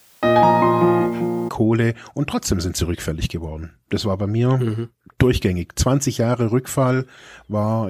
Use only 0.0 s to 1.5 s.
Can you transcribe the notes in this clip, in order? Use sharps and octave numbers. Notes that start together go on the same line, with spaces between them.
A#2 D#5
G#5
F3 A#5
A#2 C6
F3
A#2
F3